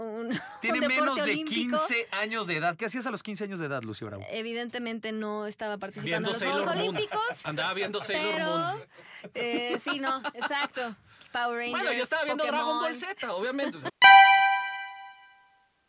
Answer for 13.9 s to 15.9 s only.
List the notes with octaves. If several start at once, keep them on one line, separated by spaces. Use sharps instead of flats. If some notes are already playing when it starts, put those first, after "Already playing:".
G5 B5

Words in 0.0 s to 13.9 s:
un- Tiene un deporte menos de olímpico. 15 años de edad. ¿Qué hacías a los 15 años de edad, Lucy Bravo? Evidentemente no estaba participando Viendo en los Juegos. Olímpicos. Andaba viendo Sailor pero, Moon. eh, sí, no, exacto. Power Rangers. Bueno, yo estaba viendo Dragon Pokémon. Ball Z, obviamente. o sea,